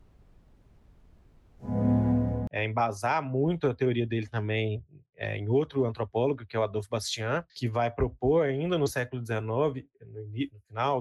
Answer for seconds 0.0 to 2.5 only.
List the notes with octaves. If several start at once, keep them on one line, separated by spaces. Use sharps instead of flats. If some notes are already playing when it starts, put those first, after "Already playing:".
C#2 A2 F3 G#3 B3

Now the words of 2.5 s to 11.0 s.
é, embasar muito a teoria dele também é, em outro antropólogo, que é o Adolfo Bastian, que vai propor ainda no século XIX, no, no final